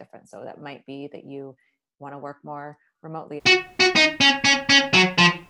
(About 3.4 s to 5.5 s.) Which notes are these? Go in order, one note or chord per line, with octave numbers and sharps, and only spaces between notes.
F#4
F#4
D#4
C#4
C#4
C#4
F#3
F3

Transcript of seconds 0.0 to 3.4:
different. So that might be that you want to work more remotely.